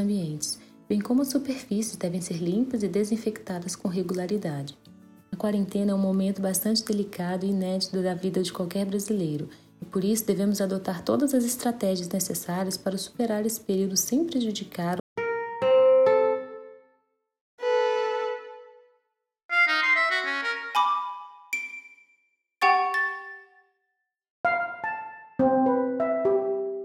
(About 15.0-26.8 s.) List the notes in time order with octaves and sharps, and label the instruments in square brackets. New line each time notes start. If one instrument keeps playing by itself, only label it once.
[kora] A#4
C4
A4
[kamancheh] A4 B4
[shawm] F5
D#4
C6
E5
F#4
C#4
A#4
[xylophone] G#5 B5 D6
D7
G4 F#5 G5 C#6 A6
A6
[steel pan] F5
A5
C4
B4
E5
G4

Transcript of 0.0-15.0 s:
ambientes, bem como as superfícies devem ser limpas e desinfectadas com regularidade. A quarentena é um momento bastante delicado e inédito da vida de qualquer brasileiro e por isso devemos adotar todas as estratégias necessárias para superar esse período sem prejudicar